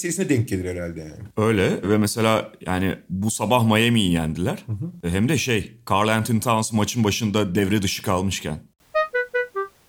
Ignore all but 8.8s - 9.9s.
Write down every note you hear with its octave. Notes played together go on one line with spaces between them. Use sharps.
D#5
B4
B4
G4